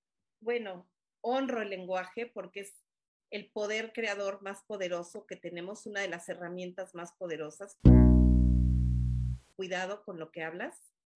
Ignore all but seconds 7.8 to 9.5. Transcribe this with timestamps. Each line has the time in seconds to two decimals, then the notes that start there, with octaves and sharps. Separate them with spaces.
7.85 B1 B2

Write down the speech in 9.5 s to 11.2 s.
Cuidado con lo que hablas,